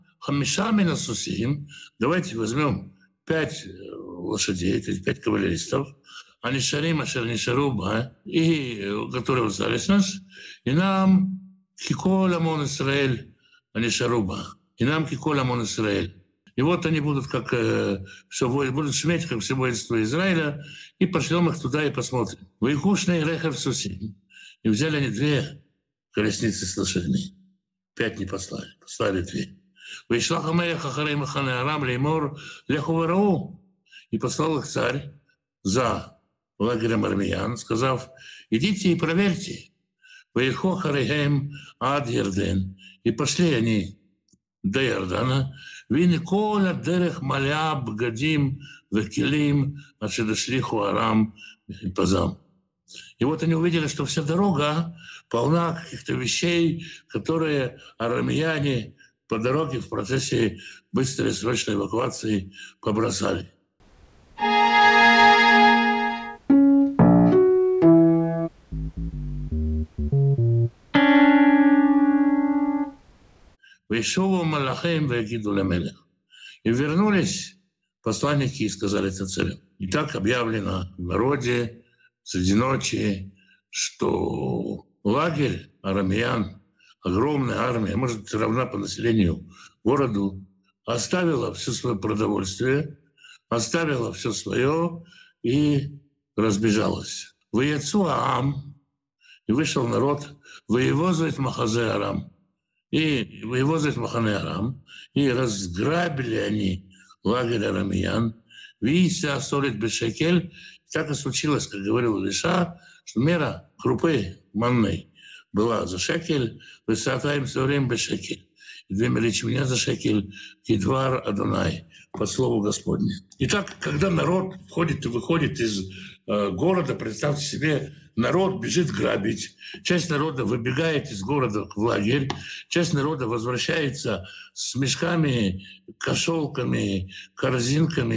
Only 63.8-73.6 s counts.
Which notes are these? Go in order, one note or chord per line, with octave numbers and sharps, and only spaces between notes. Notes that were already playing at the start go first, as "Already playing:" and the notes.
A#3 G#4 G#5 A#5
C#4
A#1
F#4
E3
G#1
A1
G1
D#2
D2
C#3
A#2
C#4 D4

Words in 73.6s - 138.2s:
Вейшову Малахем Вегиду. И вернулись посланники и сказали это царю. И так объявлено в народе среди ночи, что лагерь арамеян, огромная армия, может равна по населению городу, оставила все свое продовольствие, оставила все свое и разбежалась. В Аам, и вышел народ, воевозует Махазе Арам, и воевозует Махане Арам, и разграбили они лагерь арамеян, Вися солит бешекель. Так и случилось, как говорил Лиша, что мера крупы манной была за шекель, высота им все время бешекель. И две меня за шекель, кидвар Адонай, по слову Господне. Итак, когда народ входит и выходит из э, города, представьте себе, народ бежит грабить, часть народа выбегает из города в лагерь, часть народа возвращается с мешками, кошелками, корзинками